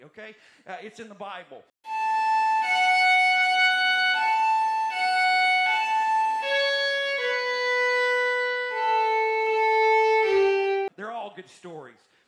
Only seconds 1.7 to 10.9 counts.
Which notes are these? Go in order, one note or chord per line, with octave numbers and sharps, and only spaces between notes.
A5
F#5
F#5
A5
F#5
A5
C#5
B4
A4
A4
G4